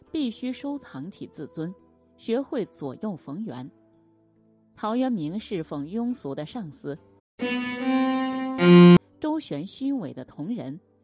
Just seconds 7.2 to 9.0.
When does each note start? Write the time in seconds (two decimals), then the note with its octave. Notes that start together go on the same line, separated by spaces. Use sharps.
7.40 B3
7.80 C4
8.59 F3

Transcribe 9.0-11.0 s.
周旋虚伪的同仁，